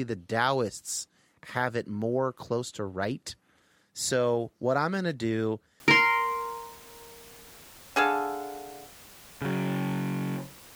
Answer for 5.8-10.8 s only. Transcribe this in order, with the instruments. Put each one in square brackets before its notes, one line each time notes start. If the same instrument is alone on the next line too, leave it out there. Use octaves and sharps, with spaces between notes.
[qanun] A#4 C6
[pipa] D3 G#4 A4 F5
[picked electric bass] C#3 F#3